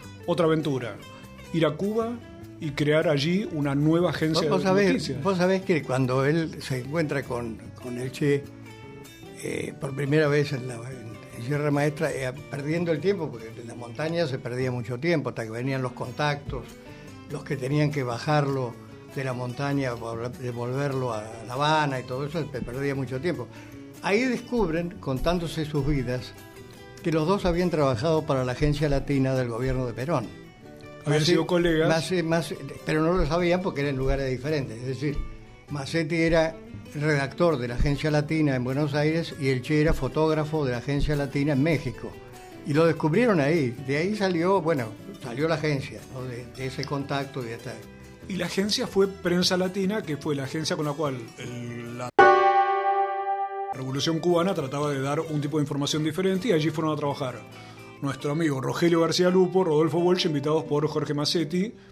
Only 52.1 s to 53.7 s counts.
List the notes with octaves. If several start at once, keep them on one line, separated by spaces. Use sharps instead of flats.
F#4 G4 D5 C#6 F#6